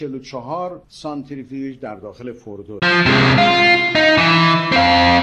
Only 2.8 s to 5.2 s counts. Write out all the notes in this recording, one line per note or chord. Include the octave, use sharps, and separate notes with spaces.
F3
C3 G#3
F4
D#4
E3
C4 F5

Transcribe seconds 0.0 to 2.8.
و چهار سانتریفیوژ در داخل فوردو